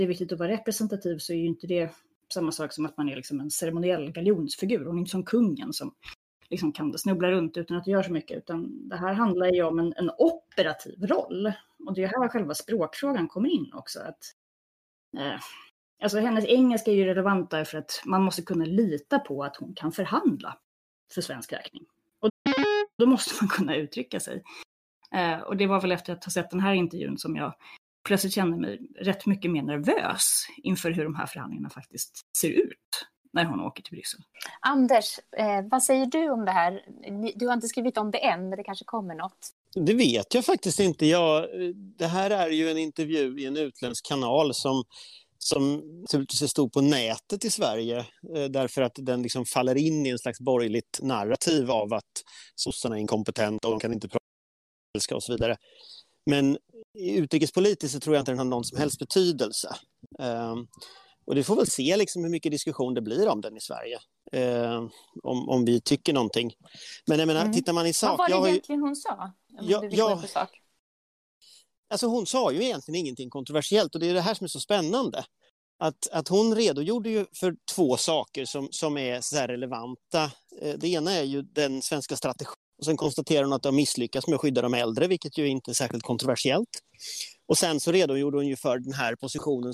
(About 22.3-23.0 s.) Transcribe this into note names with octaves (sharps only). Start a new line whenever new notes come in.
C#4
C5
C#4
G#4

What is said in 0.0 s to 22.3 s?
det är viktigt att vara representativ så är ju inte det samma sak som att man är liksom en ceremoniell galjonsfigur. Hon är inte som kungen som liksom kan snubbla runt utan att göra så mycket. Utan det här handlar ju om en, en operativ roll. Och det är här själva språkfrågan kommer in också. Att, eh, alltså hennes engelska är ju relevant därför att man måste kunna lita på att hon kan förhandla för svensk räkning. Och